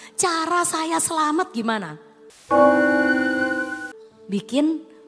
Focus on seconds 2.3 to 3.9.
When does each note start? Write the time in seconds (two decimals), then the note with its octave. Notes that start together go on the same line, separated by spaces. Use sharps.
2.51 C4 D#4 E4 B4 D5 G#5 C#6 F#6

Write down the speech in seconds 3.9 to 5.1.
Bikin